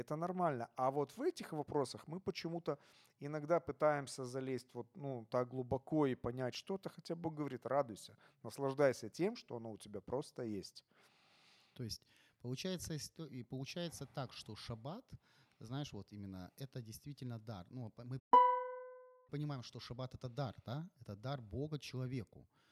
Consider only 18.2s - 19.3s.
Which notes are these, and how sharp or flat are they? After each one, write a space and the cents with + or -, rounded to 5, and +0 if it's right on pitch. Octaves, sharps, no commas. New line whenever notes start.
B4 +40 B5 +0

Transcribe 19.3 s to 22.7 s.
понимаем, что шаббат это дар, да? Это дар Бога человеку